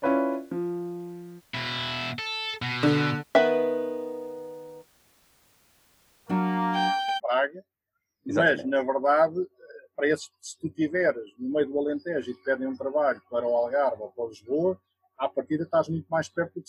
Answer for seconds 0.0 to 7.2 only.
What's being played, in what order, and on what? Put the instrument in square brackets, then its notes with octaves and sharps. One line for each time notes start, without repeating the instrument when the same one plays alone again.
[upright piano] C#4 E4 F4 B4 C#5 D5
F3
[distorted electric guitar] B2 E4
A4
B2
[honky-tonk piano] D3
[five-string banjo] D#3 B3 B4 E5
[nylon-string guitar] F#3 D4 F#4 [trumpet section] A#3
[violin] G5